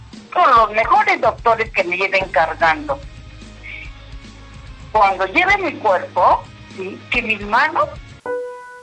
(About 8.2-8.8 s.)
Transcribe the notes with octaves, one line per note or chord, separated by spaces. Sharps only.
B4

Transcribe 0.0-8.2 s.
con los mejores doctores que me lleven cargando. Cuando lleve mi cuerpo, ¿sí? que mis manos